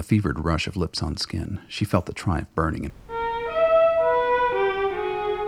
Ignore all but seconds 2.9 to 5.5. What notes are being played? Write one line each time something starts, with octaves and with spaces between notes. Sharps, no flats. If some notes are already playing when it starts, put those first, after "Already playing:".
A#4
E5
B4
G4
F#4 G#4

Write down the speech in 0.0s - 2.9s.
the fevered rush of lips on skin, she felt the triumph burning in